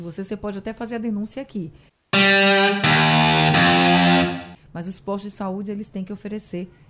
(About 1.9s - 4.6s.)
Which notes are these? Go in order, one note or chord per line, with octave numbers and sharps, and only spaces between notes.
G3
D#2
F2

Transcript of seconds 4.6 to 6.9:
Mas os postos de saúde, eles têm que oferecer